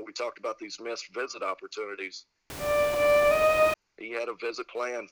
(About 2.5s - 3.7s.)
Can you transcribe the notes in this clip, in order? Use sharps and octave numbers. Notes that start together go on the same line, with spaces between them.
D5
D5
D#5